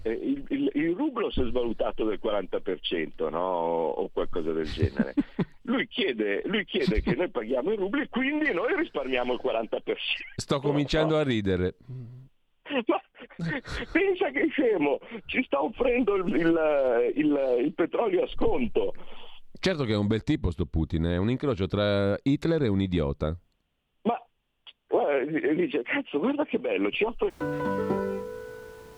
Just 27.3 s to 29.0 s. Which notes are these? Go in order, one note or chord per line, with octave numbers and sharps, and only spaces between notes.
D3 B4
B4
G2
A4
G3
B4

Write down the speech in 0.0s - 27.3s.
eh, il, il, il, rublo si è svalutato del 40% no? o qualcosa del genere. Lui chiede, lui chiede, che noi paghiamo i rubli e quindi noi risparmiamo il 40%. Sto cominciando no? a ridere. Ma pensa che scemo, ci sta offrendo il, il, il, il petrolio a sconto. Certo che è un bel tipo sto Putin, è un incrocio tra Hitler e un idiota. Ma guarda, dice, cazzo, guarda che bello, ci offre